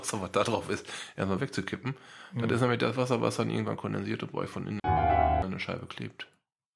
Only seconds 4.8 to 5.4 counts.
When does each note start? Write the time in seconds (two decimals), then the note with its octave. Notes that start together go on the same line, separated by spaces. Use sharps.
4.84 D#2 D#3 F#5 G#5
4.97 F5 G5
5.10 E5 F#5